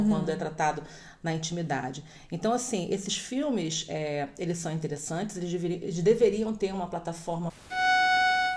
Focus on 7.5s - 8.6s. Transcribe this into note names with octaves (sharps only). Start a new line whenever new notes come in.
F#5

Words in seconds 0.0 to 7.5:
Ou quando é tratado na intimidade. Então, assim, esses filmes, é, eles são interessantes, eles deveriam, eles deveriam ter uma plataforma